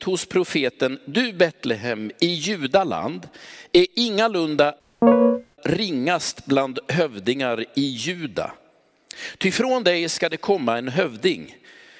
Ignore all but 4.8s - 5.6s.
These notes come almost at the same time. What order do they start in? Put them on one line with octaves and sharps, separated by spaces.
A#3 C#5 B4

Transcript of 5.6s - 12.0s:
ringast bland hövdingar i Juda. Ty från dig ska det komma en hövding,